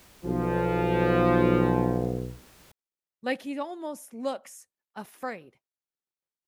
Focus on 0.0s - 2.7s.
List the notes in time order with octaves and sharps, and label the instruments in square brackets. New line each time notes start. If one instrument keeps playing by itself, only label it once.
[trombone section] B1 [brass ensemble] F3